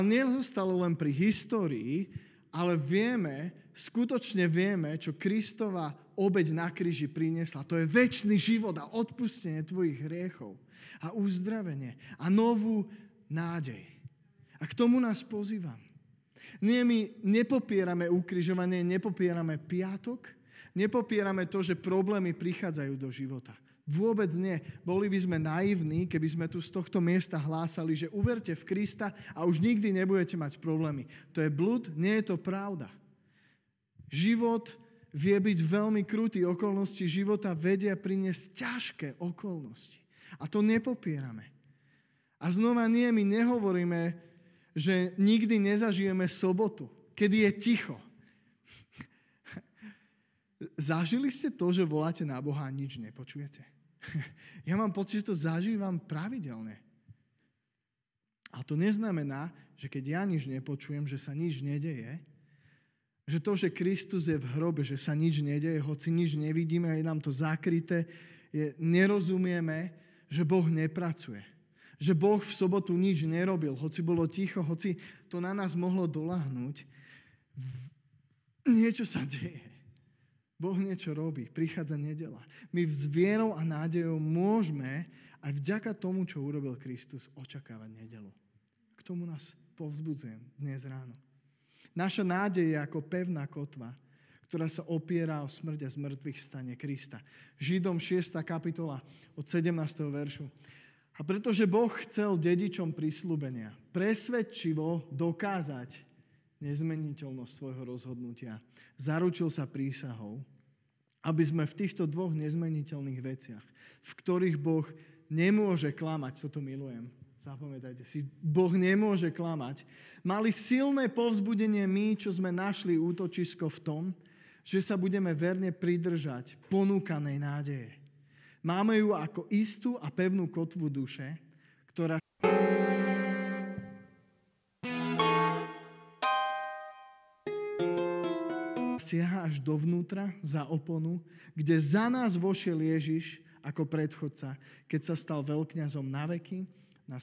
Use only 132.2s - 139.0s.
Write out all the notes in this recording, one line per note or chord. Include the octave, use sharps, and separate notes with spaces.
F#3 G3 C4 G#4 A4
E3 B3 G#4 F5
D#4 A4 C#6
D#5 G5 C6
G#4
F3
C5
E4
F#5
B3